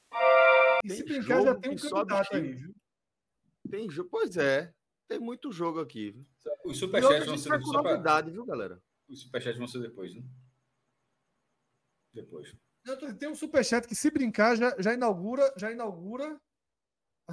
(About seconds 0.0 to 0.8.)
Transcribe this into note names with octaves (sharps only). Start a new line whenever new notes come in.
C5 E5 F5 A#5 D6